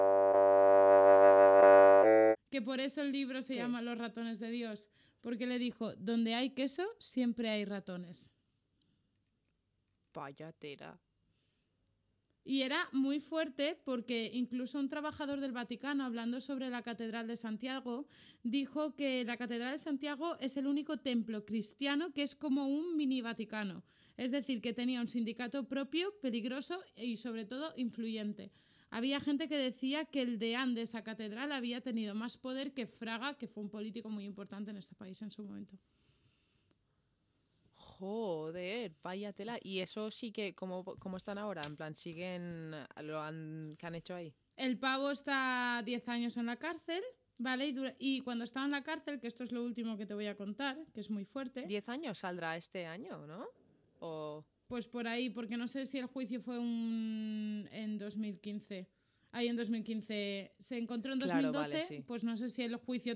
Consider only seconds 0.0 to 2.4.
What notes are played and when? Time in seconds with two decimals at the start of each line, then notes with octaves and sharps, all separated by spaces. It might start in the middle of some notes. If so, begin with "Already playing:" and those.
Already playing: G2
0.34 G2
1.62 G2
2.03 A2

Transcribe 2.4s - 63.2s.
Que por eso el libro se ¿Qué? llama Los ratones de Dios. Porque le dijo, donde hay queso, siempre hay ratones. Y era muy fuerte porque incluso un trabajador del Vaticano, hablando sobre la Catedral de Santiago, dijo que la Catedral de Santiago es el único templo cristiano que es como un mini Vaticano. Es decir, que tenía un sindicato propio, peligroso y sobre todo influyente. Había gente que decía que el deán de esa catedral había tenido más poder que Fraga, que fue un político muy importante en este país en su momento. Joder, vaya tela. Y eso sí que, ¿cómo, cómo están ahora? En plan, ¿siguen lo han, que han hecho ahí? El pavo está 10 años en la cárcel, ¿vale? Y, dura- y cuando estaba en la cárcel, que esto es lo último que te voy a contar, que es muy fuerte, ¿Diez años saldrá este año, no? O... pues por ahí, porque no sé si el juicio fue un... en 2015. Ahí en 2015 se encontró en Claro, 2012, vale, sí. pues no sé si el juicio